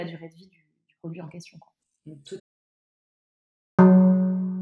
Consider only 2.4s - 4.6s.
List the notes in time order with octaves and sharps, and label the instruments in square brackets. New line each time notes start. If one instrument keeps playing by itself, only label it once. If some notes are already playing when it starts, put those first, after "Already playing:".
[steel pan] F#3